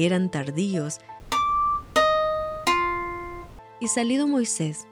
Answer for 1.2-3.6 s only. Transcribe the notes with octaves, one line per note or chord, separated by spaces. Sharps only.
D6
D#5
F4